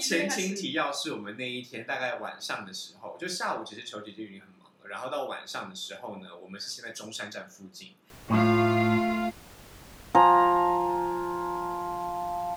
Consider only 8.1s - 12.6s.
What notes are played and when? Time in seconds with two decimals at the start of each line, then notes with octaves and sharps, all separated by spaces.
8.30 A2 A3 F4 F5
10.15 F3 G#5 A#5